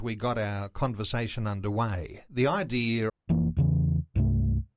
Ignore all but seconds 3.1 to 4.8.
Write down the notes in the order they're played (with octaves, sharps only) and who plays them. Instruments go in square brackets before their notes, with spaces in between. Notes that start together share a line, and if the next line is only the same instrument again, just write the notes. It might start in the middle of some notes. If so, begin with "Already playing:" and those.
[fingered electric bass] F1 E3 A#3
E2 C#3 E3
C2 G2 C3 A3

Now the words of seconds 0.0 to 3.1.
we got our conversation underway, the idea